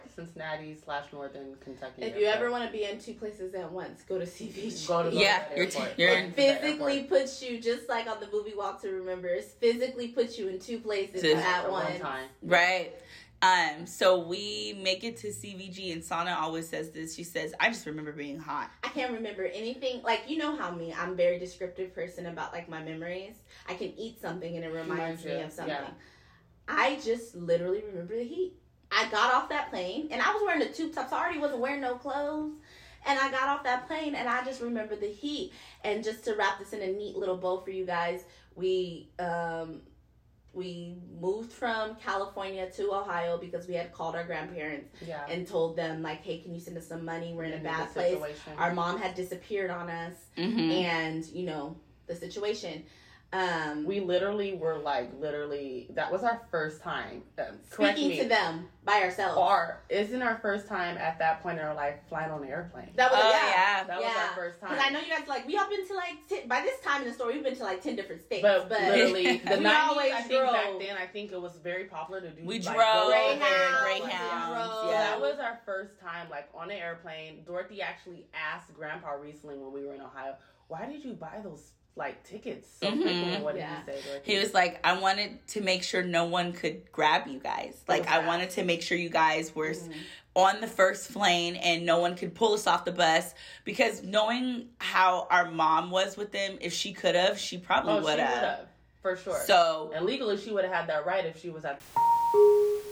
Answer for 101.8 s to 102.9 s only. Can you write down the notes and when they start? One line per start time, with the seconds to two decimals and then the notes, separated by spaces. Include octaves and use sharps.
101.96 A#5
102.34 G#4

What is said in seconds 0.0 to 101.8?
both Cincinnati slash Northern Kentucky. if you ever want to be in two places at once, go to CVG. go to the Yeah, you're airport. t- you're Go in- physically puts you just like on the movie Walk to Remember. It's physically puts you in two places To- at At one time. right. Um, so we make it to CVG, and Sana always says this. She says, "I just remember being hot." I can't remember anything. Like you know how me, I'm a very descriptive person about like my memories. I can eat something and it reminds Reminds me you, of something. yeah. I just literally remember the heat. I got off that plane and I was wearing a tube top, I already wasn't wearing no clothes. And I got off that plane and I just remember the heat. And just to wrap this in a neat little bow for you guys, we um we moved from California to Ohio because we had called our grandparents Yeah. and told them like, "Hey, can you send us some money? We're in a bad place. Our mom had disappeared on us, Mhm. and you know the situation." Um, we literally were like literally that was our first time. Um, speaking me. to them by ourselves. Our isn't our first time at that point in our life flying on an airplane. that was Oh, yeah. yeah. That was our first time. Because I know you guys like we all been to like ten, by this time in the story we've been to like ten different states, But, but, literally, the We nineties. always I think back then, I think it was very popular to do. We like, drove road there, Greyhound, Greyhounds. drove. So Yeah. that was our first time, like on an airplane. Dorothy actually asked Grandpa recently when we were in Ohio, "Why did you buy those like tickets so Mhm. quickly?" And what did Yeah. he say, Dorothy? He was like, I wanted to make sure no one could grab you guys. Like, was I wanted to make sure you guys were Mm-hmm. on the first plane and no one could pull us off the bus. Because knowing how our mom was with them, if she could have, she probably "Oh, would would have. have for sure." So, and legally, she would have had that right if she was at